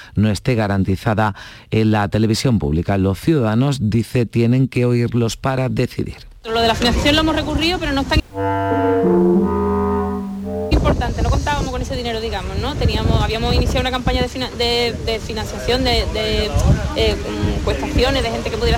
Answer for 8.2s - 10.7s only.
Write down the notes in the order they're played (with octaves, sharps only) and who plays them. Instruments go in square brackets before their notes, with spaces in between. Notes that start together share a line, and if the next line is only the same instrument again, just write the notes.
[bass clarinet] G2
[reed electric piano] C#4 A#4
F#3 F4 A4
[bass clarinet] E2 [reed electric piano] G3
[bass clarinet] F2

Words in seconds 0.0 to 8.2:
no esté garantizada en la televisión pública. Los ciudadanos, dice, tienen que oírlos para decidir. Lo de la financiación lo hemos recurrido, pero no es tan